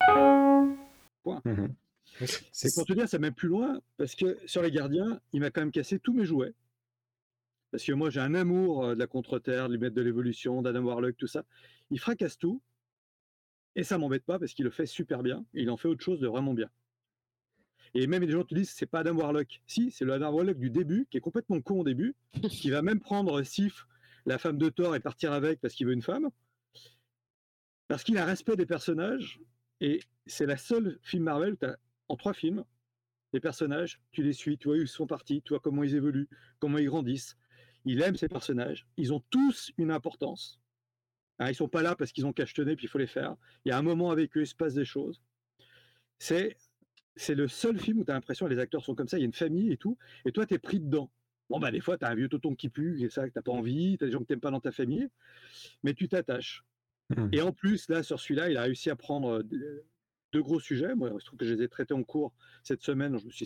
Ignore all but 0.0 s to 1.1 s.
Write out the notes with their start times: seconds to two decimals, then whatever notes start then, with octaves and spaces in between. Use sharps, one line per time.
0.01 F#5
0.08 G#4
0.15 C#4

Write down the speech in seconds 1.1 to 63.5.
Mhm. C'est C'est pour te dire, ça même plus loin, parce que sur les gardiens, il m'a quand même cassé tous mes jouets. Parce que moi, j'ai un amour euh, de la contre-terre, du maître de l'évolution, d'Adam Warlock, tout ça. Il fracasse tout. Et ça m'embête pas parce qu'il le fait super bien. il en fait autre chose de vraiment bien. Et même des gens te disent c'est pas Adam Warlock. Si, c'est le Adam Warlock du début, qui est complètement con au début, qui va même prendre Sif, la femme de Thor, et partir avec parce qu'il veut une femme. Parce qu'il a respect des personnages. Et c'est la seule film Marvel où t'as- en trois films, les personnages, tu les suis, tu vois où ils sont partis, tu vois comment ils évoluent, comment ils grandissent. Il aime ces personnages. Ils ont tous une importance. Hein, ils sont pas là parce qu'ils ont cachetonné puis il faut les faire. Il y a un moment avec eux, il se passe des choses. C'est c'est le seul film où tu as l'impression que les acteurs sont comme ça, il y a une famille et tout, et toi, tu es pris dedans. Bon, bah, des fois, tu as un vieux tonton qui pue, et ça, que tu pas envie, tu as des gens que tu pas dans ta famille, mais tu t'attaches. Mhm. Et en plus, là, sur celui-là, il a réussi à prendre deux, deux gros sujets. Moi, je trouve que je les ai traités en cours cette semaine, je me suis